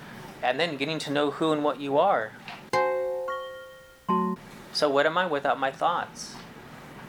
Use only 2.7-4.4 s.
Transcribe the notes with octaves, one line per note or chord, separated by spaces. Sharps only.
F#4 C5 F#5 G#5 A5
C#6 F6 A#6 G7
F#3 A3 F#4 A5 C6